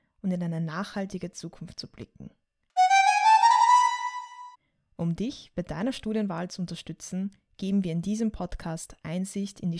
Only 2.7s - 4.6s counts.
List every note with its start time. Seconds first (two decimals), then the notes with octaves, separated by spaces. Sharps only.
2.77 F#5
2.89 G5
3.06 G#5
3.24 A5
3.42 A#5
3.50 B5
3.59 A#5
3.67 B5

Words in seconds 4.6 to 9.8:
Um dich bei deiner Studienwahl zu unterstützen, geben wir in diesem Podcast Einsicht in die